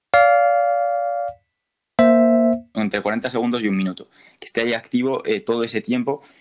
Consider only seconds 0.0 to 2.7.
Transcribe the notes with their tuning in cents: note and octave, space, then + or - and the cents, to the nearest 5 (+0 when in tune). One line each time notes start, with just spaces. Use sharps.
D5 -35 F5 +0
A#3 +10 C5 +0 E5 +0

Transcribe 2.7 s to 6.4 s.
entre 40 segundos y un minuto, que esté ahí activo todo ese tiempo